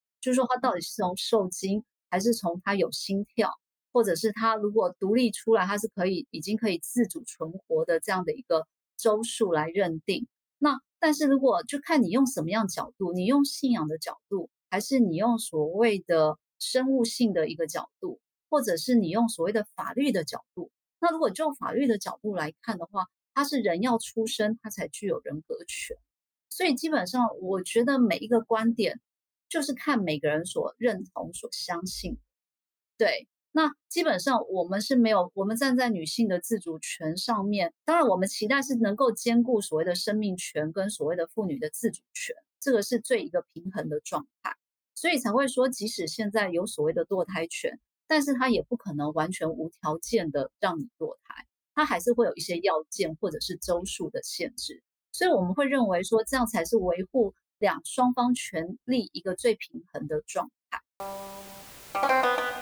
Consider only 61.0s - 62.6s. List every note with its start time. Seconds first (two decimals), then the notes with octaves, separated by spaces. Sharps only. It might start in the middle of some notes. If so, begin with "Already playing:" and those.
Already playing: G3
61.95 G3
62.03 C#4
62.09 C4
62.23 B3
62.38 B3